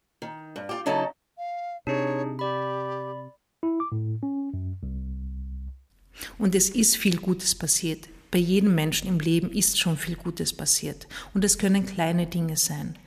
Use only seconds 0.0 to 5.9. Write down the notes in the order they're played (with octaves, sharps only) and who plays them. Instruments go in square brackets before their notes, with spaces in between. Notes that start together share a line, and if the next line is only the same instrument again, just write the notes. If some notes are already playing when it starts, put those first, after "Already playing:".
[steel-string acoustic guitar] D#3
G2
F4 G4
C#3 F#3 D#4 E4 A4 A5
[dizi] F5
[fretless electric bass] C3 [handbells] D4 D#4 G#4 [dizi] C#5
[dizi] G4 [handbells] D5 B5
[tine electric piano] E4
D6
A2
C#4
F#2
C2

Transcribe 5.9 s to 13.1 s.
Und es ist viel Gutes passiert bei jedem Menschen im Leben ist schon viel Gutes passiert. Und es können kleine Dinge sein.